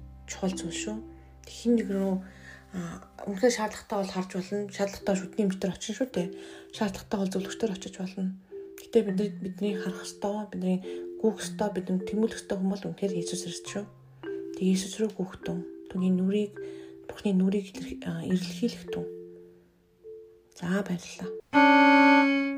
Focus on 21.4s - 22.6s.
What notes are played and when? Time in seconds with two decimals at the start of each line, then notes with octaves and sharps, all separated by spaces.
21.54 C#4 D4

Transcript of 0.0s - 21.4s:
чухал зүйл шүү. Хин нэг рүү үнэхээр шаардлагатай бол харж болно. Шаардлагатай шүдний мэтэр очин шүү дээ. Шаардлагатай бол зөвлөгчдөр очиж болно. Гэтэ бидний бидний харах ёстой, бидний гүөх ёстой, бидний тэмүүлэх ёстой хүмүүс үнэхээр Иесус Христ шүү. Тэг Иесус рүү гүөхтэн. Түүний нүрийг Бурхны нүрийг илэрхийлэх тун. За баярлалаа.